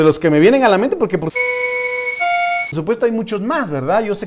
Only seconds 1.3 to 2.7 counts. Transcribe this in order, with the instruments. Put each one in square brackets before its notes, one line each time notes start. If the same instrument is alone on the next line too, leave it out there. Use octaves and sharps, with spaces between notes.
[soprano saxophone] B4 [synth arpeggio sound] C#7
[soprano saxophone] F5